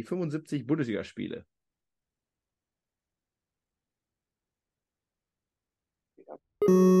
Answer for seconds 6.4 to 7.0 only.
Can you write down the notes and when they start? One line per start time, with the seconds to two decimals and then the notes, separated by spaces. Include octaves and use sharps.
6.62 G#4
6.68 F#3 F#4